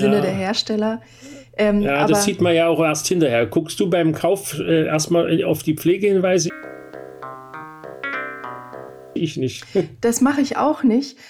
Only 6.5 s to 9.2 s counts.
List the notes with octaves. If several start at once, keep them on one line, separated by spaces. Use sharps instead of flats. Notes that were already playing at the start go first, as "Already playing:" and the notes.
Already playing: C#4 D#4
C2
C2
C3
D#3
C2
C#4
C2 C4 D4
B2
C2